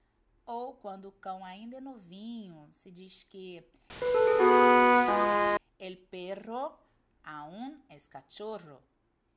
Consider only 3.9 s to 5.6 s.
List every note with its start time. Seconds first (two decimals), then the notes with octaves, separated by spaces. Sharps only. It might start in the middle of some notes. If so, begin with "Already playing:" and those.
4.02 B4
4.14 A4
4.27 G#4
4.40 B3 F#4
5.08 G#3 F4